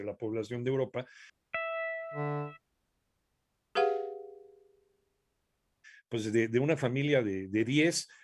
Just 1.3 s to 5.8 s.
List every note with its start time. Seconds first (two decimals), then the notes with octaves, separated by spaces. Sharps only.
1.54 E5
2.14 D3
3.75 G4 G#4 B4 F5 F#5